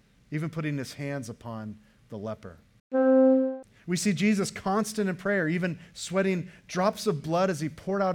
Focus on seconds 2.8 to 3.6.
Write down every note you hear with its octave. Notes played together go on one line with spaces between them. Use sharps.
C4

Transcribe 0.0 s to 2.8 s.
even putting his hands upon the leper.